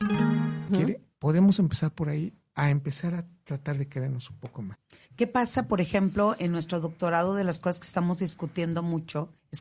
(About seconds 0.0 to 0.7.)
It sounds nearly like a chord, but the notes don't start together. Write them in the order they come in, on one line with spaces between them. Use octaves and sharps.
G#3 G3 G#4 D#3 A#3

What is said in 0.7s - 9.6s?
quiere, podemos empezar por ahí a empezar a tratar de querernos un poco más. ¿Qué pasa, por ejemplo, en nuestro doctorado de las cosas que estamos discutiendo mucho es